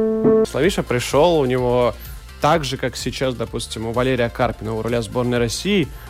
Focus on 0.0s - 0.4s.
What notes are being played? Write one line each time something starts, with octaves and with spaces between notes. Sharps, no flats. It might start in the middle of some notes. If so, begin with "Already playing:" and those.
Already playing: A3
A3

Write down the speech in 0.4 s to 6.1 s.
Славиша пришел, у него так же, как сейчас, допустим, у Валерия Карпина, у руля сборной России,